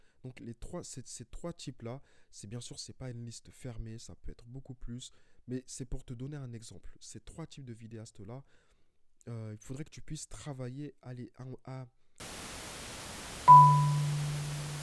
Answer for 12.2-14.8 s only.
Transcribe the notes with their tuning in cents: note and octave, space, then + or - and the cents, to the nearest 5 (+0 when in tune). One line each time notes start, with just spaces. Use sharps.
D3 +0 B5 +10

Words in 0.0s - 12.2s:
Donc ces, trois types-là, c'est bien sûr, c'est pas une liste fermée, ça peut être beaucoup plus, mais c'est pour te donner un exemple. Ces trois types de vidéastes-là, euh, il faudrait que tu puisses travailler à